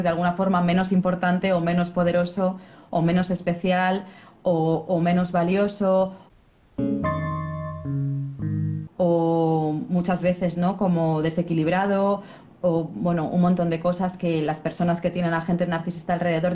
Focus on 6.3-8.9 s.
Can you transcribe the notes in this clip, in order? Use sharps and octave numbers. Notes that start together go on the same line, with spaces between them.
B2 G#3 A3 C#4
F2 D#3 D#5 C6 C#6 A6
C#3
G#2 D#3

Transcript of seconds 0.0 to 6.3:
de alguna forma menos importante o menos poderoso o menos especial o, o menos valioso